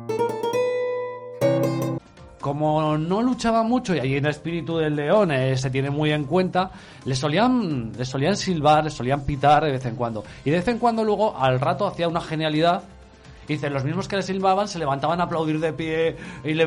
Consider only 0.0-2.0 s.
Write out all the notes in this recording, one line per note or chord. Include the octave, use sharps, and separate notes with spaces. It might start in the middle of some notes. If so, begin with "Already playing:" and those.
Already playing: A#2
A4
A#4
A4
A#4
B4
C3 E3 C#5
C5
C5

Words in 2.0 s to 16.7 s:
como no luchaba mucho y allí en el espíritu del león eh, se tiene muy en cuenta, le solían, le solían silbar, le solían pitar de vez en cuando. Y de vez en cuando luego, al rato, hacía una genialidad. Y dice, los mismos que le silbaban se levantaban a aplaudir de pie y le